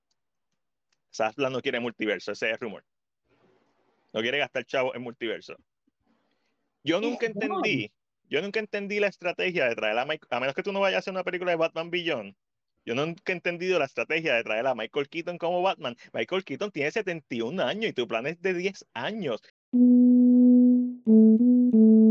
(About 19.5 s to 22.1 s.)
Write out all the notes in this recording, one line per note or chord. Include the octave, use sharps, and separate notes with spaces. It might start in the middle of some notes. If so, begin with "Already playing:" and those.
B3
A3
B3
A3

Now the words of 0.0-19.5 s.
Sasla no quiere multiverso, ese es el rumor. No quiere gastar chavo en multiverso. Yo nunca entendí, yo nunca entendí la estrategia de traer a Michael, a menos que tú no vayas a hacer una película de Batman Beyond, yo nunca he entendido la estrategia de traer a Michael Keaton como Batman. Michael Keaton tiene 71 años y tu plan es de 10 años.